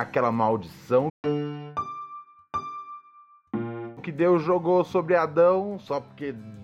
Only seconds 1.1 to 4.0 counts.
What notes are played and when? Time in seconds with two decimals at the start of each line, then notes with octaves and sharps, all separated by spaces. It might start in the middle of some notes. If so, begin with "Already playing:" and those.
1.24 D3
1.77 D6
2.54 D6
3.54 A#2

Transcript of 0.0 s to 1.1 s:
aquela maldição